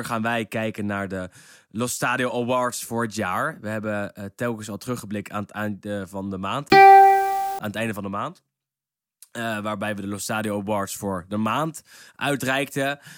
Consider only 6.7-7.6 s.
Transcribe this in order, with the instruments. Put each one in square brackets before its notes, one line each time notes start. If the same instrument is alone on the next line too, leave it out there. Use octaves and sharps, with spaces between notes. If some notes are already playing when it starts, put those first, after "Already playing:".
[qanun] G4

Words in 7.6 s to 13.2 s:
Aan het einde van de maand. Eh, waarbij we de Los Stadio Awards voor de maand uitreikten.